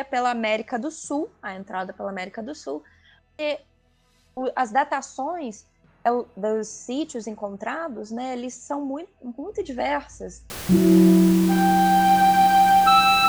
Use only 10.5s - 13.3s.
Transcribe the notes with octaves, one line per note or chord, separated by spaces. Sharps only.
F#3 E4
G5
E6